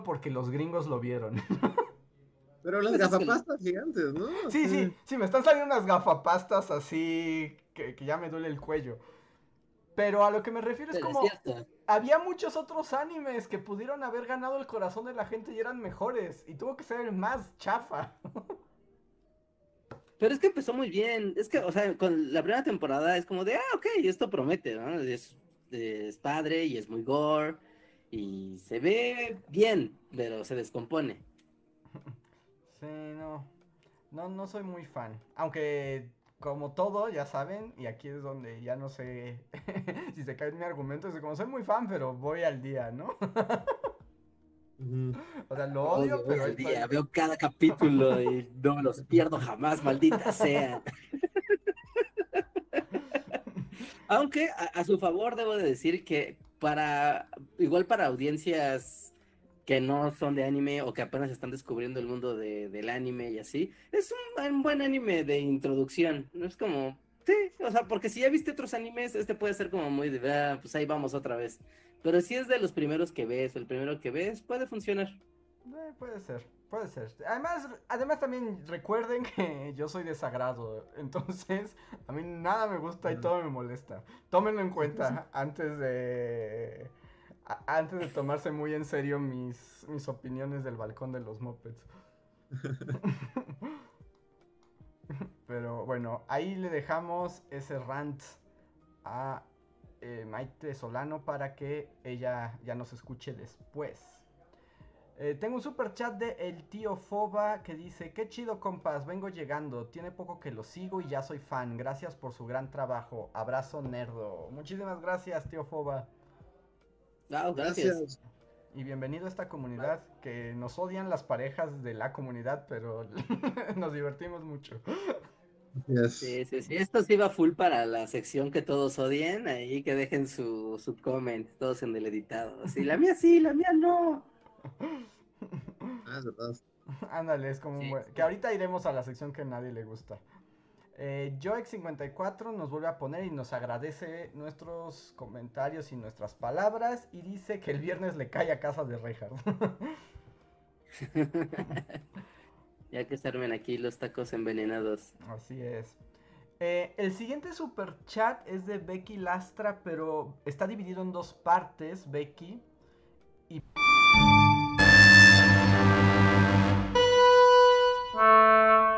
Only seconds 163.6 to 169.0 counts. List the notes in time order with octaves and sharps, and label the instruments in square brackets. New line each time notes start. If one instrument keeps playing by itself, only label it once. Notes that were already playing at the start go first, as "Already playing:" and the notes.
[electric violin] D6
[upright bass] G#2 D3 [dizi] A5
[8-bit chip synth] G#1 G2 [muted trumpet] A5
[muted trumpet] G4
[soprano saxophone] B4
[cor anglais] A3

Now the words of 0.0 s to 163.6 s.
porque los gringos lo vieron. Pero las Pues es que- gafapastas gigantes, ¿no? Sí, Así. sí, sí, me están saliendo unas gafapastas así que, que ya me duele el cuello. Pero a lo que me refiero es Pero es como... cierto. Había muchos otros animes que pudieron haber ganado el corazón de la gente y eran mejores. Y tuvo que ser el más chafa. Pero es que empezó muy bien. Es que, o sea, con la primera temporada es como de, ah, ok, esto promete, ¿no? Es, es padre y es muy gore y se ve bien, pero se descompone. Sí, no. No, no soy muy fan. Aunque, como todo, ya saben, y aquí es donde ya no sé si se cae mi argumento, es como soy muy fan, pero voy al día, ¿no? O sea, lo odio, Odio, pero al día, estoy. veo cada capítulo y no me los pierdo jamás, maldita sea. Aunque a, su favor debo de decir que para igual para audiencias que no son de anime o que apenas están descubriendo el mundo de- del anime y así, es un, un buen anime de introducción. No es como, Sí, o sea, porque si ya viste otros animes, este puede ser como muy de, ah, pues ahí vamos otra vez. Pero si es de los primeros que ves, o el primero que ves, puede funcionar. Eh, puede ser, puede ser. Además, además también recuerden que yo soy desagrado, entonces a mí nada me gusta y todo me molesta. Tómenlo en cuenta antes de a- antes de tomarse muy en serio mis, mis opiniones del balcón de los mopeds. Pero bueno, ahí le dejamos ese rant a eh, Maite Solano para que ella ya nos escuche después. Eh, tengo un super chat de el tío Foba que dice, qué chido compas, vengo llegando, tiene poco que lo sigo y ya soy fan, gracias por su gran trabajo, abrazo nerdo. Muchísimas gracias tío Foba gracias. Gracias. y bienvenido a esta comunidad que nos odian las parejas de la comunidad, pero nos divertimos mucho. Yes. Sí, sí, sí. Esto sí va full para la sección que todos odien. Ahí que dejen su, su comment, todos en el editado. Sí, la mía sí, la mía no. Ah, es verdad. Ándale, es como un Sí. buen- Que ahorita iremos a la sección que a nadie le gusta. Eh, Joex54 nos vuelve a poner y nos agradece nuestros comentarios y nuestras palabras y dice que el viernes le cae a casa de Reinhardt. Ya que se armen aquí los tacos envenenados. Así es. Eh, el siguiente super chat es de Becky Lastra, pero está dividido en dos partes, Becky. Y